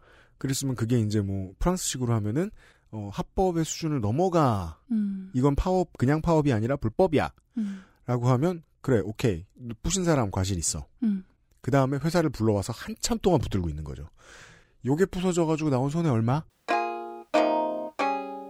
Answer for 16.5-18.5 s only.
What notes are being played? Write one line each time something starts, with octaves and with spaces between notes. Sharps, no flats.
A#3 F4 G#4
C3 F3 A#3 D#4
G3 C#4 G#4